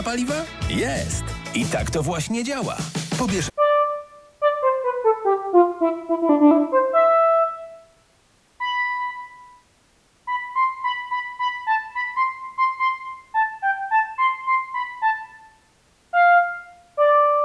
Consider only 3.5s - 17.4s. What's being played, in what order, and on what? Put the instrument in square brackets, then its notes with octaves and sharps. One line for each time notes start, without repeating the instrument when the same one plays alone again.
[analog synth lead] D5
D5
C5
B4
A4
G4
F4
E4
E4
E4
D4
D4
E4
C5
E5
B5
B5
C6
B5
B5
B5
A5
B5
C6
C6
C6
A5
G5
A5
C6
C6
B5
A5
F5
D5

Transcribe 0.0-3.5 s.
paliwa? Jest. I tak to właśnie działa. Pobierz